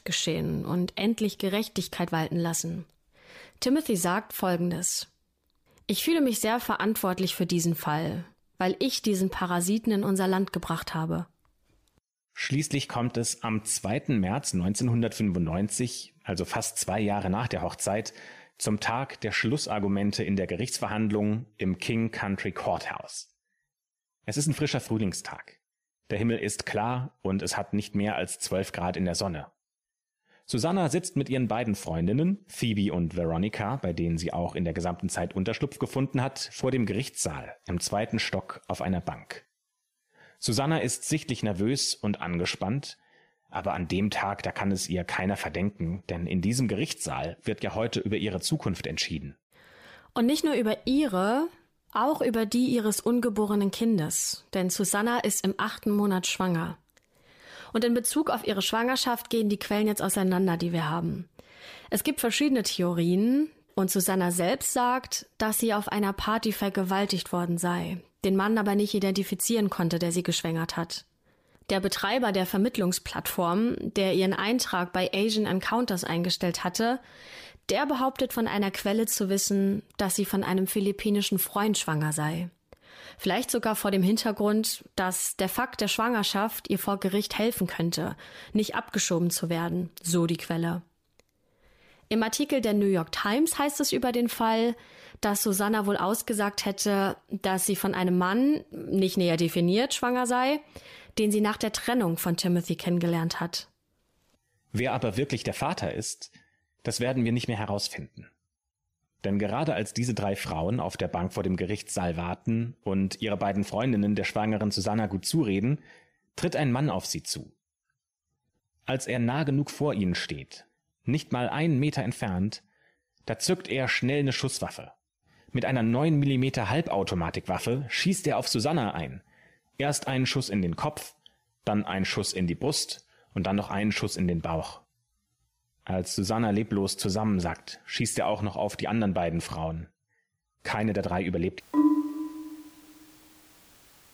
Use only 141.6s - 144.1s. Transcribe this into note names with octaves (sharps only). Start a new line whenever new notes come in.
D4 D#4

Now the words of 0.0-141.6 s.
geschehen und endlich Gerechtigkeit walten lassen. Timothy sagt Folgendes. Ich fühle mich sehr verantwortlich für diesen Fall, weil ich diesen Parasiten in unser Land gebracht habe. Schließlich kommt es am 2. März 1995, also fast zwei Jahre nach der Hochzeit, zum Tag der Schlussargumente in der Gerichtsverhandlung im King Country Courthouse. Es ist ein frischer Frühlingstag. Der Himmel ist klar und es hat nicht mehr als zwölf Grad in der Sonne. Susanna sitzt mit ihren beiden Freundinnen, Phoebe und Veronica, bei denen sie auch in der gesamten Zeit Unterschlupf gefunden hat, vor dem Gerichtssaal im zweiten Stock auf einer Bank. Susanna ist sichtlich nervös und angespannt, aber an dem Tag, da kann es ihr keiner verdenken, denn in diesem Gerichtssaal wird ja heute über ihre Zukunft entschieden. Und nicht nur über ihre, auch über die ihres ungeborenen Kindes, denn Susanna ist im achten Monat schwanger. Und in Bezug auf ihre Schwangerschaft gehen die Quellen jetzt auseinander, die wir haben. Es gibt verschiedene Theorien und Susanna selbst sagt, dass sie auf einer Party vergewaltigt worden sei, den Mann aber nicht identifizieren konnte, der sie geschwängert hat. Der Betreiber der Vermittlungsplattform, der ihren Eintrag bei Asian Encounters eingestellt hatte, der behauptet von einer Quelle zu wissen, dass sie von einem philippinischen Freund schwanger sei. Vielleicht sogar vor dem Hintergrund, dass der Fakt der Schwangerschaft ihr vor Gericht helfen könnte, nicht abgeschoben zu werden, so die Quelle. Im Artikel der New York Times heißt es über den Fall, dass Susanna wohl ausgesagt hätte, dass sie von einem Mann, nicht näher definiert, schwanger sei, den sie nach der Trennung von Timothy kennengelernt hat. Wer aber wirklich der Vater ist, das werden wir nicht mehr herausfinden. Denn gerade als diese drei Frauen auf der Bank vor dem Gerichtssaal warten und ihre beiden Freundinnen der schwangeren Susanna gut zureden, tritt ein Mann auf sie zu. Als er nah genug vor ihnen steht, nicht mal einen Meter entfernt, da zückt er schnell eine Schusswaffe. Mit einer 9 mm Halbautomatikwaffe schießt er auf Susanna ein. Erst einen Schuss in den Kopf, dann einen Schuss in die Brust und dann noch einen Schuss in den Bauch. Als Susanna leblos zusammensackt, schießt er auch noch auf die anderen beiden Frauen. Keine der drei überlebt